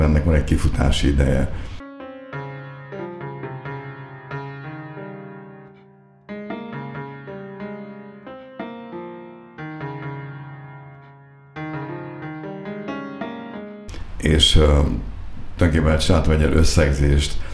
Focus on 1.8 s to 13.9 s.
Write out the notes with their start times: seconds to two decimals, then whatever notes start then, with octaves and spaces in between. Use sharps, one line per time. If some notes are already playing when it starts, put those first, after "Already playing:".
Already playing: C#4
2.00 C4
2.33 C#3
2.92 G3
2.99 F3
3.21 C#3
3.43 C3
3.65 C#3
4.31 C#3
4.64 D#3
4.97 G3
6.29 G#3
6.50 A#3
6.73 C#3
6.95 C#3
7.27 G3
7.60 G#3
8.27 C4
8.59 A#3
8.92 F3
9.58 D#3
9.80 C#3
10.02 C#3
11.56 D#3
11.73 C#3
11.81 D#3
11.89 F3
12.22 D#3
12.43 G3
12.65 G#3
12.88 C#4
13.21 A#3
13.53 G#3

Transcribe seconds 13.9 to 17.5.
És uh, tulajdonképpen csináltam egy összegzést,